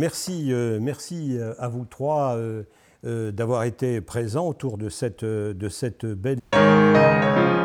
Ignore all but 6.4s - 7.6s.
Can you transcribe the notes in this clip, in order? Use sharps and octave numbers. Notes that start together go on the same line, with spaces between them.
G#2 D#3 C#5
C#2 D#5
C#5
C#3 F3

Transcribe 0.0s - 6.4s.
merci, merci à vous trois. Euh, d'avoir été présent autour de cette, euh, de cette belle